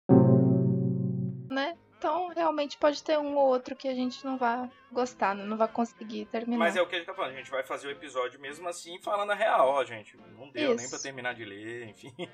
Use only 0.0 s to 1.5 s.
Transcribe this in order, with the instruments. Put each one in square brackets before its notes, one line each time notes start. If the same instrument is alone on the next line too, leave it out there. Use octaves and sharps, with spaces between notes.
[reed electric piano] A2 C3 F#3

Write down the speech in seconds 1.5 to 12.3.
né, então, realmente pode ter um ou outro que a gente não vai gostar, né? não vai conseguir terminar. Mas é o que a gente tá falando, a gente vai fazer o episódio mesmo assim, falando a real, ó, gente. Não deu Isso. nem pra terminar de ler, enfim.